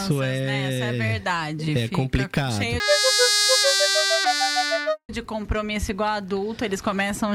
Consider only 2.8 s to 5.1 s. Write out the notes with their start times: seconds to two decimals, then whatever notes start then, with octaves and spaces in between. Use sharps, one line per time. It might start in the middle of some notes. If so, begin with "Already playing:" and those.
Already playing: G#4
2.88 D5
3.03 C5
3.18 B4
3.49 C5
3.63 G4 C#5
3.80 D5
3.95 D#5
4.10 E5
4.25 D4 F#5
4.40 G5
4.56 F#5
4.71 E5
4.86 D#5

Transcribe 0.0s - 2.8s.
Isso é- né? Essa é verdade. é complicado. Cheio